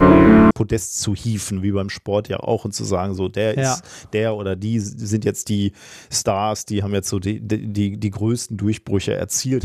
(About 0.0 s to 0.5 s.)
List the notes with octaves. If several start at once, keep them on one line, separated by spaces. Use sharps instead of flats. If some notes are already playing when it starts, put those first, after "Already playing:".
Already playing: F#2 D3 C5 C6
E4
A3